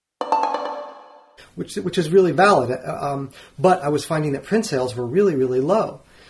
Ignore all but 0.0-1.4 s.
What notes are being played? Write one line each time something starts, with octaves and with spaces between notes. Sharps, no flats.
D5
A5
G#5
D5
D5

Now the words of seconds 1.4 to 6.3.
which which is really valid. Um, but I was finding that print sales were really really low,